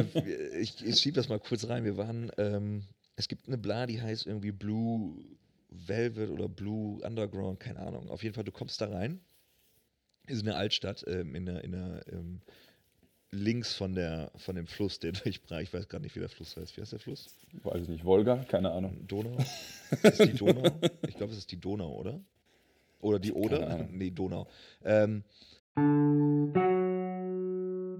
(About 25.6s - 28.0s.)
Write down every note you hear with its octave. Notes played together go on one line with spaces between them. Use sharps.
D3 A5
F#3 F#4 F#5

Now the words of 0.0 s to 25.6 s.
ich ich schiebe das mal kurz rein. Wir waren, ähm, es gibt eine Bla, die heißt irgendwie Blue Velvet oder Blue Underground, keine Ahnung. Auf jeden Fall, du kommst da rein. Ist eine Altstadt ähm, in der, in der ähm, links von der von dem Fluss, der durch Prag, ich weiß gar nicht, wie der Fluss heißt. Wie heißt der Fluss? Weiß ich nicht, Wolga? Keine Ahnung. Donau? ist die Donau? Ich glaube, es ist die Donau, oder? Oder die Oder? Nee, Donau. Ähm,